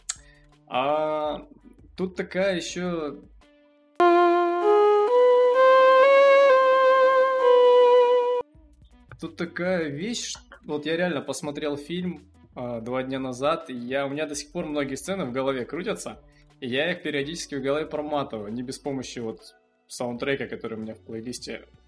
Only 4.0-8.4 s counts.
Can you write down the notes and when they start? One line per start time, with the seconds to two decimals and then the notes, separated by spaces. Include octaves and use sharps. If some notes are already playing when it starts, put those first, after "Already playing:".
Already playing: F4
4.63 G#4
5.09 B4
5.56 C5
6.03 C#5
6.49 C5
7.42 B4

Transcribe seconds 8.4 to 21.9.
Тут такая вещь, вот я реально посмотрел фильм а, два дня назад, и я, у меня до сих пор многие сцены в голове крутятся, и я их периодически в голове проматываю, не без помощи вот саундтрека, который у меня в плейлисте